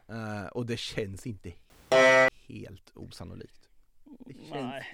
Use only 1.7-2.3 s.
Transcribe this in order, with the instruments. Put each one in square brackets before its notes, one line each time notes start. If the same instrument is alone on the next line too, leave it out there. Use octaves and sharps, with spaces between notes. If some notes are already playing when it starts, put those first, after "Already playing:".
[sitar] C3